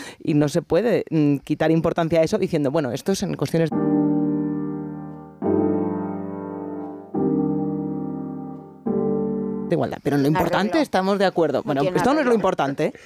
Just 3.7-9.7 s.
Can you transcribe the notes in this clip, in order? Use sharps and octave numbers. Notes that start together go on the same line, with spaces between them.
D#2 D#3 G3 D4
G2 F3 A3 D#4 G4
F2 D#3 G3 D4
D#2 D3 G3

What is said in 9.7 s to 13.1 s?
de igualdad, pero en lo importante Arreglo. estamos de acuerdo. Bueno, esto no es lo importante.